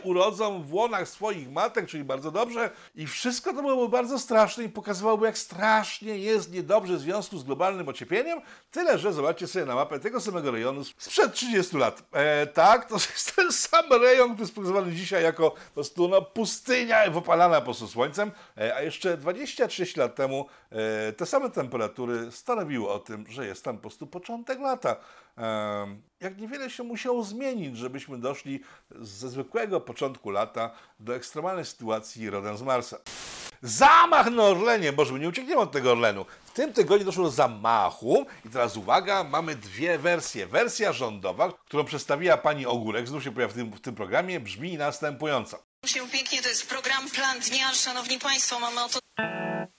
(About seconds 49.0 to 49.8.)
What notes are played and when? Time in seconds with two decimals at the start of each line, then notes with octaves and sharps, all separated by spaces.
49.19 A3
49.23 E3
49.28 F#3